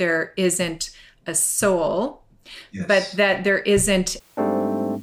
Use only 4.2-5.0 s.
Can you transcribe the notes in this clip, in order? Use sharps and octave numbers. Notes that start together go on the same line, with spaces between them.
G#2 G3 A3 C4 D4